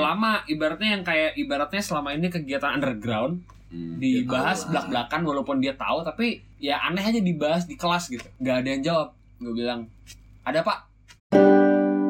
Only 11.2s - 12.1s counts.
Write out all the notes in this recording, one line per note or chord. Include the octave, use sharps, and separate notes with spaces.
G3 B3 D4 G4 D5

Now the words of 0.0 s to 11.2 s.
ya? lama ibaratnya yang kayak ibaratnya selama ini kegiatan underground Hmm. dibahas belak-belakan walaupun dia tahu tapi ya aneh aja dibahas di kelas gitu. Nggak ada yang jawab. Gue bilang ada pak.